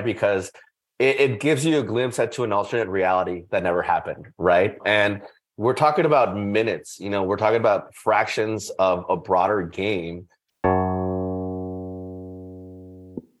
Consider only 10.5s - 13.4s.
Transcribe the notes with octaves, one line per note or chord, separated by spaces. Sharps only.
F#2 C#5 A5